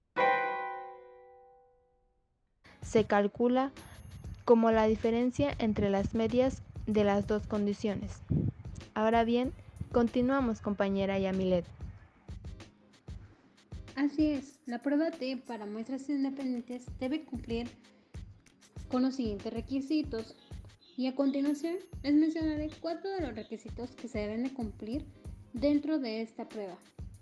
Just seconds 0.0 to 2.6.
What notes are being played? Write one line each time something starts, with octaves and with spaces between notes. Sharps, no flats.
F#4 B4 C5 G5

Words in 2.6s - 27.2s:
se calcula como la diferencia entre las medias de las dos condiciones. Ahora bien, continuamos compañera Yamilet. Así es, la prueba T para muestras independientes debe cumplir con los siguientes requisitos. Y a continuación les mencionaré cuatro de los requisitos que se deben de cumplir dentro de esta prueba.